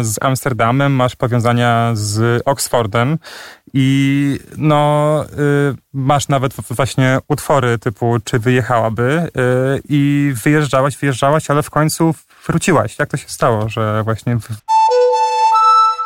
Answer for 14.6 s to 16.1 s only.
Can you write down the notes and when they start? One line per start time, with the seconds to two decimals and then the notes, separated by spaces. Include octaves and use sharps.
14.69 A5
14.90 B4
15.11 A5
15.53 E6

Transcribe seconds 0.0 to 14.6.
z Amsterdamem, masz powiązania z Oxfordem i no y, masz nawet właśnie utwory typu czy wyjechałaby y, i wyjeżdżałaś, wyjeżdżałaś, ale w końcu wróciłaś. Jak to się stało, że właśnie